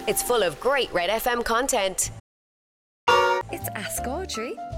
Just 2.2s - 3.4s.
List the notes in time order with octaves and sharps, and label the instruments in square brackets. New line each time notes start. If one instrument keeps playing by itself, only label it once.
[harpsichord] B3 F#4 C#5 [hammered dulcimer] A#4 [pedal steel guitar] A#5 D6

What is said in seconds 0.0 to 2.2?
It's full of great Red FM content.